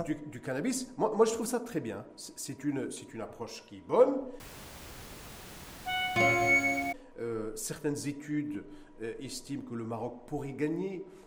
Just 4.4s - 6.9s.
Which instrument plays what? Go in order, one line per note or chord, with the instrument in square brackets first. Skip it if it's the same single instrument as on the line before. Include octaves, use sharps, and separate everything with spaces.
[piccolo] F#5
[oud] C#4 F4 [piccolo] C#7